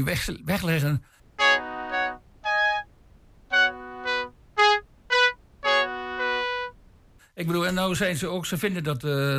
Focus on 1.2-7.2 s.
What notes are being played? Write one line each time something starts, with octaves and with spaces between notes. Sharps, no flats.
B3 D#4 F#4 G#4 C#5
C#5 F#5
D#5 G#5
B3 F#4 C#5 F#5
B4
G#4
B4
B3 F#4 G#4 C#5
B4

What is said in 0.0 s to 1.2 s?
je weg, wegleggen.